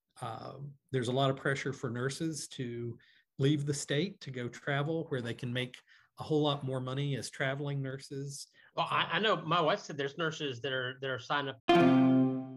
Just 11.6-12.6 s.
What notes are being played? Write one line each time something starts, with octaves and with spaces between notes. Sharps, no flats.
F4
F3
C3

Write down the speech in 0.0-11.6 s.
uh, there's a lot of pressure for nurses to leave the state to go travel where they can make a whole lot more money as traveling nurses. Well, I, I, know my wife said there's nurses that are that are signed up